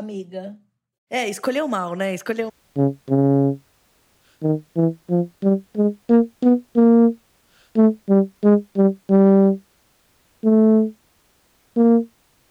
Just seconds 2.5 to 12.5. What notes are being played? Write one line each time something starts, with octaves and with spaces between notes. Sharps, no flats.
C#3
C#3
D#3
E3
F3
G3
G#3
A#3
B3
A#3
A3
G3
G#3
G3
G3
A3
A#3